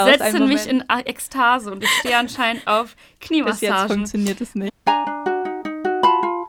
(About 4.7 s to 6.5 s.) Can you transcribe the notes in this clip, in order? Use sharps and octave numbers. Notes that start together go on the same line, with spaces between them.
D4 G#5 A#5
D4
F#4
D#4
D#4
F#4
F4 A5 B5
F4